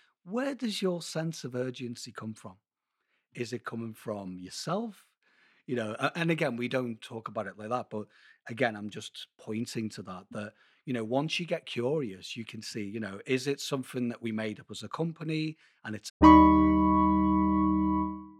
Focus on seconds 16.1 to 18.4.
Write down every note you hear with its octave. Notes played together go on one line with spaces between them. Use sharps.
D#2 G3 D#4 B5 C#6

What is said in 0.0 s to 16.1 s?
where does your sense of urgency come from? Is it coming from yourself? you know and again we don't talk about it like that but again i'm just pointing to that that you know once you get curious you can see you know is it something that we made up as a company and it's